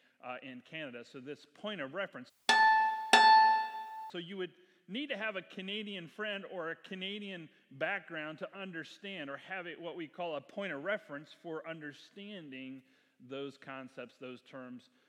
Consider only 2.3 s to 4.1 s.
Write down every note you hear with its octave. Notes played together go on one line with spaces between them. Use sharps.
A5
A5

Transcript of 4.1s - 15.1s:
So you would need to have a Canadian friend or a Canadian background to understand or have it what we call a point of reference for understanding those concepts, those terms,